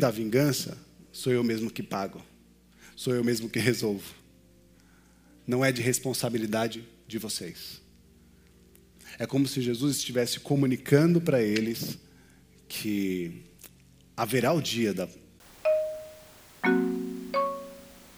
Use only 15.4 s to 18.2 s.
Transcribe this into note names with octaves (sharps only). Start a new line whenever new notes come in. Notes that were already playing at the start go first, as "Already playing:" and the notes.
D#5
F#3 A#3 C4 F#4
C#5 C#6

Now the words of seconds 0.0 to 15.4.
da vingança, sou eu mesmo que pago, sou eu mesmo que resolvo. Não é de responsabilidade de vocês. É como se Jesus estivesse comunicando para eles que haverá o dia da,